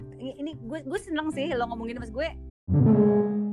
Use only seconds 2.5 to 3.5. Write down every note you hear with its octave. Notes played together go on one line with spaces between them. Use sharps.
F#2
D3
B2
A3
G#3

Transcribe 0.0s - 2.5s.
ini ini gue gue seneng sih lo ngomongin mas gue